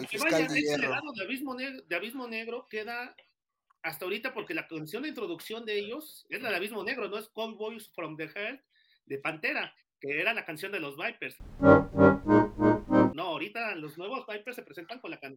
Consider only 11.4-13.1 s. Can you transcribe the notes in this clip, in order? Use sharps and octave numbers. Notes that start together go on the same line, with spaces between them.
G2 D#3 G3 C#4
G2 D#3 G3 C#4
A#2 G#3 D#4
A#2 G#3 D#4
A#2 G3 C4 D#4